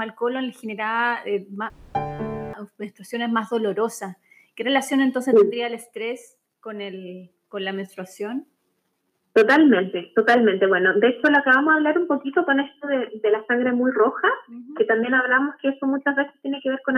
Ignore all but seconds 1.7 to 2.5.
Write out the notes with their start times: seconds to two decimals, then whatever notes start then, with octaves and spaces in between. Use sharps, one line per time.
1.95 D3 G5
2.19 A3